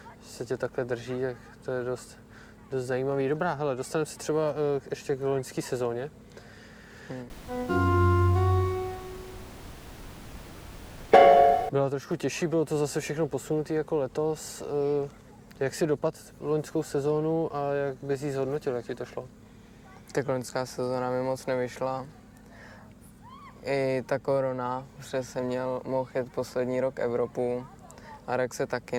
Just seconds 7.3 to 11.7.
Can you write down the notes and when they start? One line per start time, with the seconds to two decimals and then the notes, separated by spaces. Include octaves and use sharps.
7.48 B3
7.69 F#2 F4
8.35 F#4
11.13 A4 C#5 F5 F#5